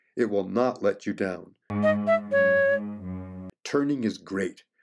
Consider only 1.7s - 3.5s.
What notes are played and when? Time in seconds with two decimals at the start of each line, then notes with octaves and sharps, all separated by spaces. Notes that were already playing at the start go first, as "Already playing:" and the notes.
Already playing: G#2
1.83 D#5
2.07 E5
2.31 F#2 C#5
2.67 G#2
3.04 F#2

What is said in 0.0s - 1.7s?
it will not let you down.